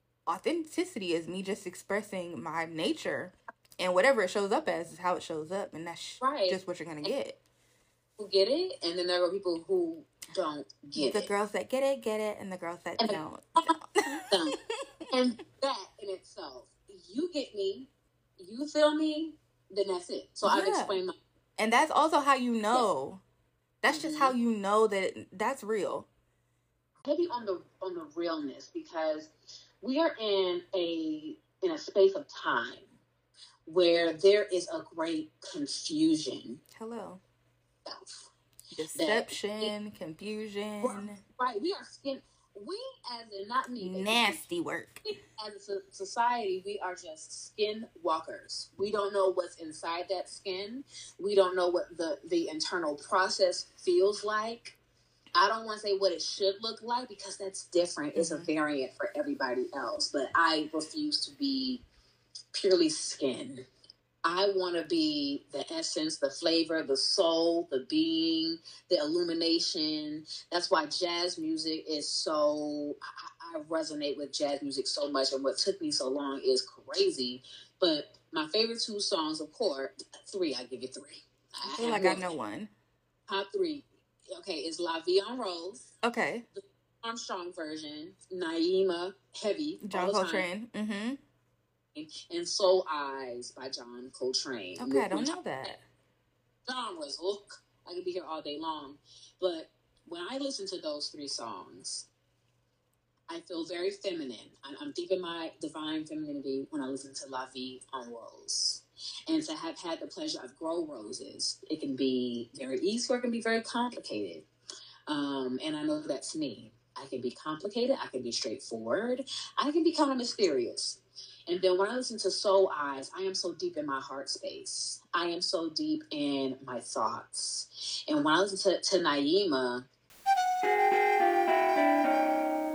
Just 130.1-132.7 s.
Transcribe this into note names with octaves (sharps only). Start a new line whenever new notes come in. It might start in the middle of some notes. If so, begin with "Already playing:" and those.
G5
F#5
F#4 G#4
G5
F#4 G#4
F4 G4
E4 F#4
D4 E4
C#4 D#4